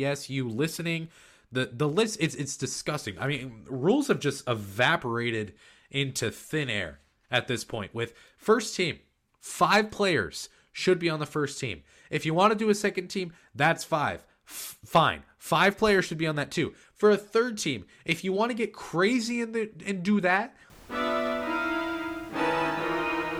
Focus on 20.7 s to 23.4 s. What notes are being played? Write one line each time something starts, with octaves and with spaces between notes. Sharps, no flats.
B3 D4 F4 D5 E5
D#4 E4 F5
D#3 C#4 D#4 E4 B4 A5
E3 D#4 F4 A#4